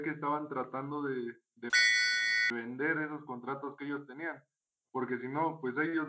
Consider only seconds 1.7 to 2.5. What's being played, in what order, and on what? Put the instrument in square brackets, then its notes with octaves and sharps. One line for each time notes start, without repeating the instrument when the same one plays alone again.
[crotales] F#6 A#6 B6 C#7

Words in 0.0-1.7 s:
que estaban tratando de, de